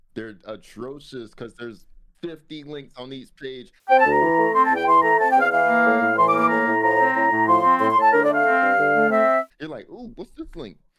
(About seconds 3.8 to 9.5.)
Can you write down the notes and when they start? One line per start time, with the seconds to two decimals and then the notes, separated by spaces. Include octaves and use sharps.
3.89 C4 G5
3.99 A5
4.05 D2
4.11 A#5
4.21 E3
4.37 A3
4.54 C4 C6
4.65 A5
4.71 E2 G5
4.86 E3 C6
5.02 A3 A#5
5.19 C4 A5
5.30 G5
5.35 E2
5.41 F5
5.52 E3 F5
5.68 A#3
5.84 A2
6.01 A2
6.17 E3 C6
6.27 D6
6.33 A#3
6.38 D6
6.49 A2 A#5
6.66 A2
6.82 F3 A#5
6.98 C4
7.14 A2 A#5
7.30 A2
7.47 F3 C6
7.63 C4
7.79 A2 C6
7.90 C6
7.96 A2
8.01 A5
8.12 D3 A#4
8.23 A3 D5
8.34 F5
8.44 C4
8.61 G2
8.77 D3
8.94 A3
9.10 C4 E5